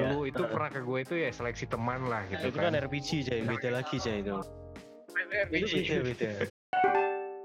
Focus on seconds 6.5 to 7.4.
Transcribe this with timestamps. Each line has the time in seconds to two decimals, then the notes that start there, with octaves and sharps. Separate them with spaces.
6.73 F#5
6.84 G4
6.95 A5